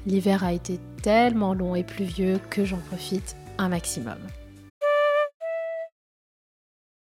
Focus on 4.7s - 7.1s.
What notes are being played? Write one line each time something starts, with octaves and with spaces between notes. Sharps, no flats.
D5
E5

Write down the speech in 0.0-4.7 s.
L'hiver a été tellement long et pluvieux que j'en profite un maximum.